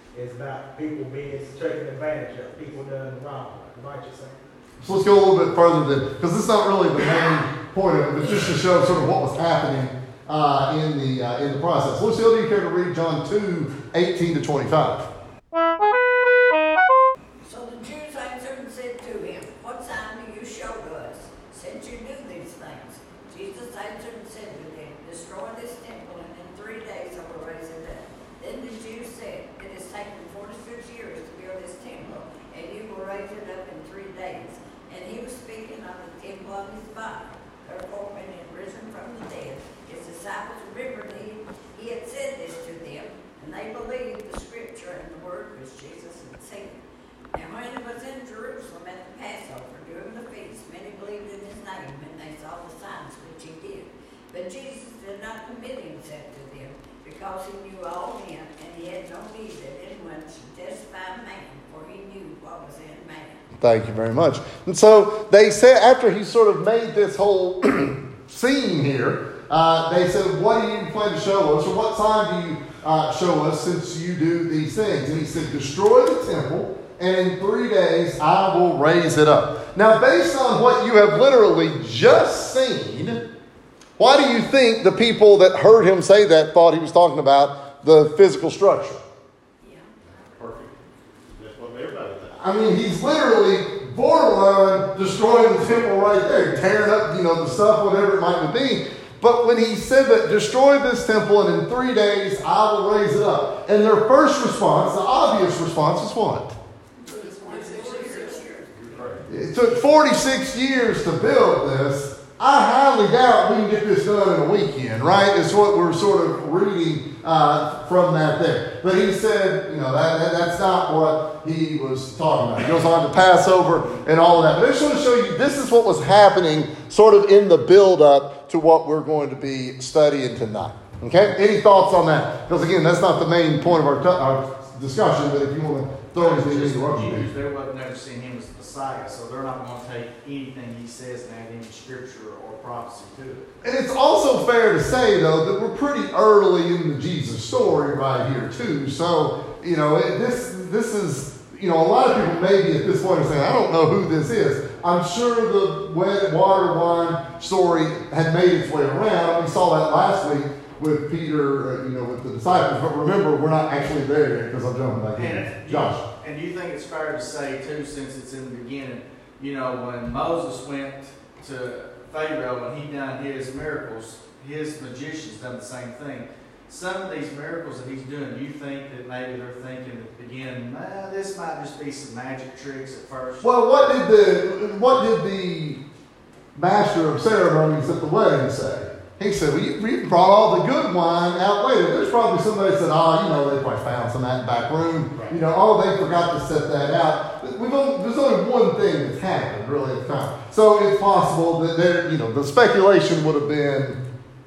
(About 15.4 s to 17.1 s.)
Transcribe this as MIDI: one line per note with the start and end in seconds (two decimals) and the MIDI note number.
15.55 15.72 64
15.81 15.89 68
15.93 16.25 71
16.25 16.47 71
16.52 16.72 63
16.77 16.86 78
16.89 17.09 72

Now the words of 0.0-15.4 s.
is about people being taken advantage of, people doing wrong, righteous thing. So let's go a little bit further then, because this is not really the main point of it, but just to show sort of what was happening uh, in the uh, in the process. Lucille, do you care to read John 2, 18 to 25?